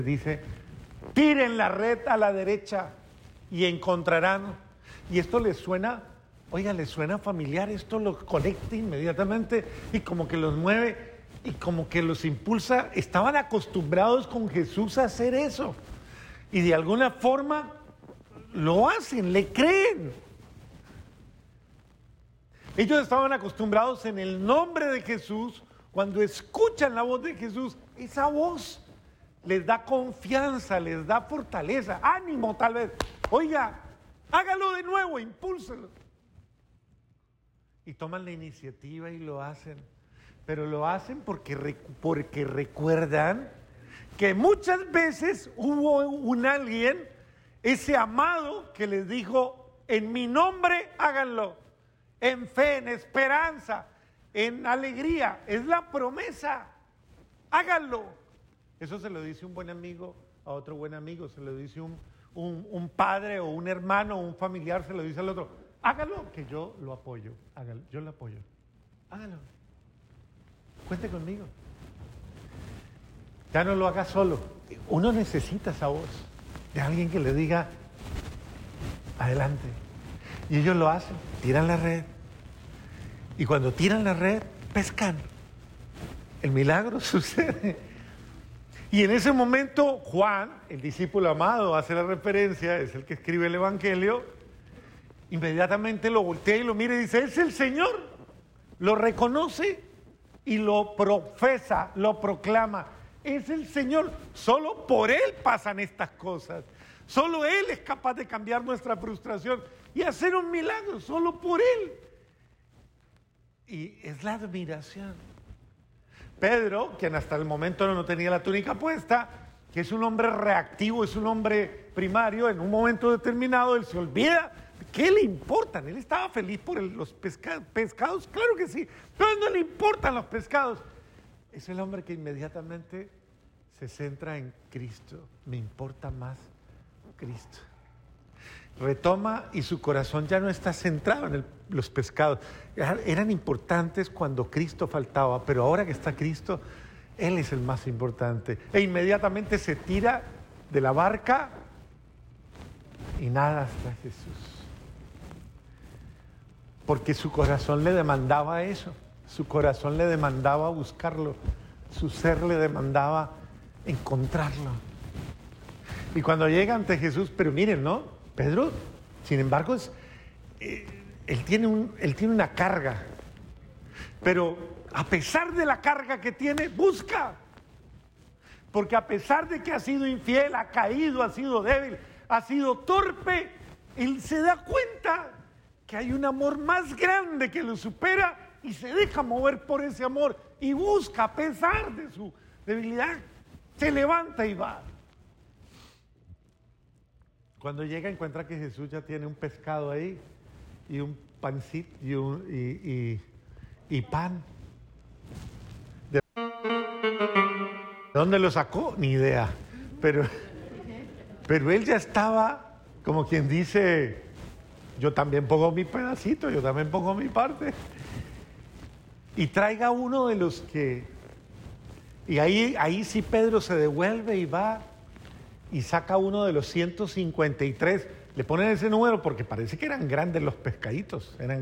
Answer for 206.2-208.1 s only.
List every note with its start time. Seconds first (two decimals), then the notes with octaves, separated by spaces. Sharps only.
206.37 A#3
206.64 A3
206.69 A#3
207.03 A3
207.20 G#3
207.35 G3